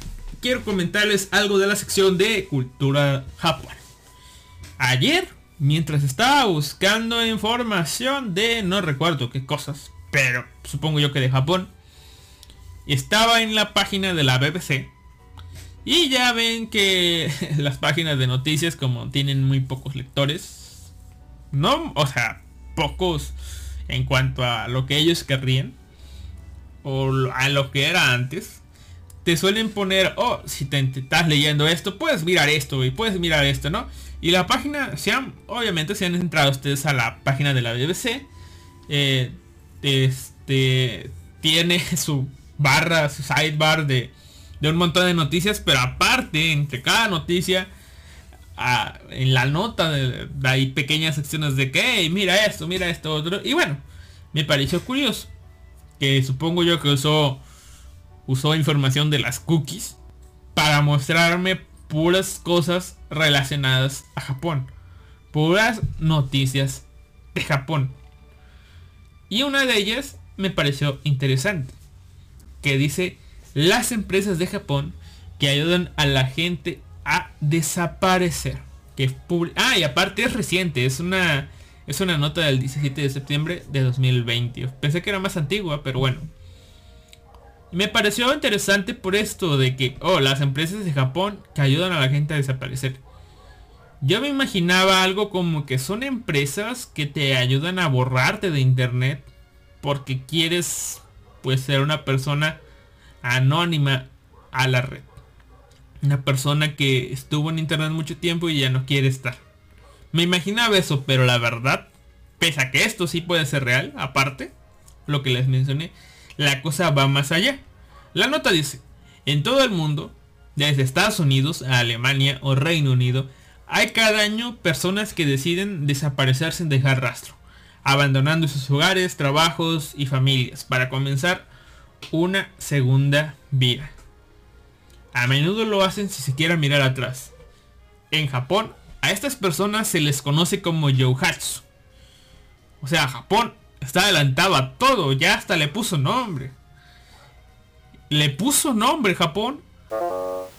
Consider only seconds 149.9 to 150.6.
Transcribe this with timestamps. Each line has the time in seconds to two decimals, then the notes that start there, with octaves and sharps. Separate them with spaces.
149.91 A2
150.01 F3
150.10 F#2